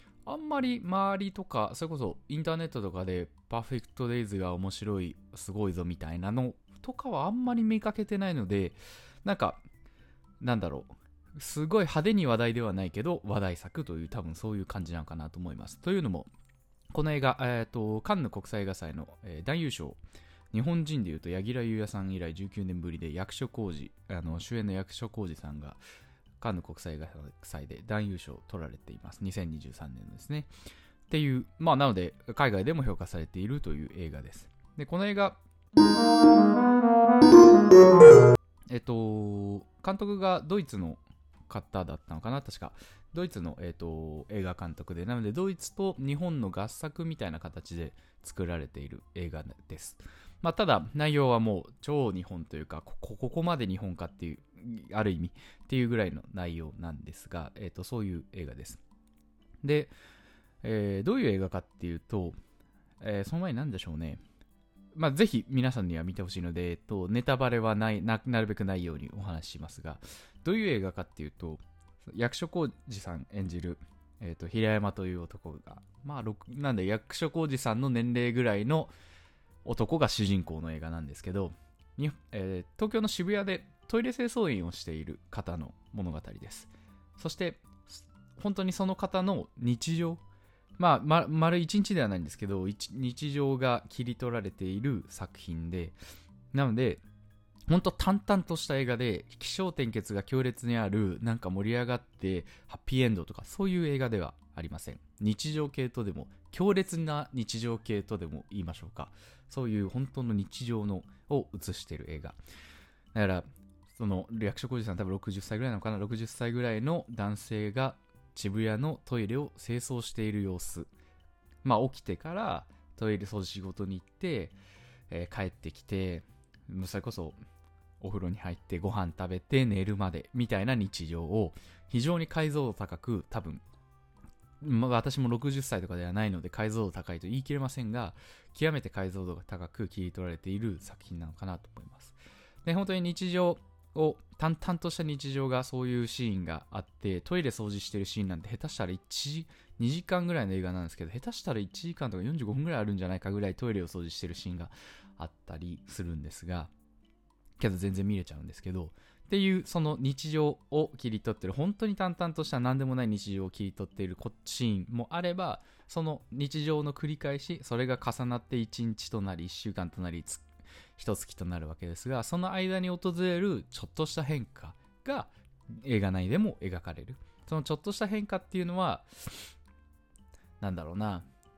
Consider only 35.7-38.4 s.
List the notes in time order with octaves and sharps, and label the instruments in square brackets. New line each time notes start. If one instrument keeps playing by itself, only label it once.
[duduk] G#3 [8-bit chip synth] D#4
[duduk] A#3
A#3
G#3
B3
A#3
B3
[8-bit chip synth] D#4
[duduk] A#3 [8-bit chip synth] F4
[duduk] G#3
[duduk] F#3 [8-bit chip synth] F#4
[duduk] F3
[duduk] D3 [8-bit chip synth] A#4
[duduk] B2 [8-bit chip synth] G#4